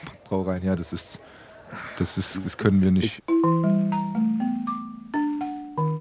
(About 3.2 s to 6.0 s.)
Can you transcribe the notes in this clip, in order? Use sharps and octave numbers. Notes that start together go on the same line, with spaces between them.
E4
E3
G3
A#5
A3
B3
D6
D4
F#5
D#3